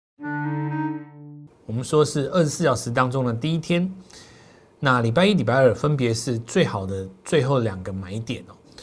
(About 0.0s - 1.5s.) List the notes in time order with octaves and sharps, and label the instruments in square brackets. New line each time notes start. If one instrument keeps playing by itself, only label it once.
[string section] D3 [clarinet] D4
[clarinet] D#4
D#4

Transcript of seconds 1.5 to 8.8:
我们说是二十四小时当中的第一天。那礼拜一、礼拜二分别是最好的最后两个买点哦。